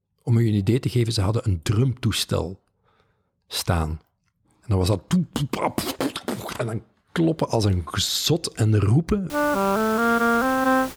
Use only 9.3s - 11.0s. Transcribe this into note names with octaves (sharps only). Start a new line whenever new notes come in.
D4
G3
A3
A#3
A#3
C4
C4